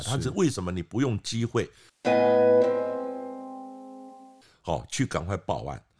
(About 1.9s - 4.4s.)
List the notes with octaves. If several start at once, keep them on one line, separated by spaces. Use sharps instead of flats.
A2 B3 B4 D#5 G#5
G#3 C4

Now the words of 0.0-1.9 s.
他是为什么你不用机会，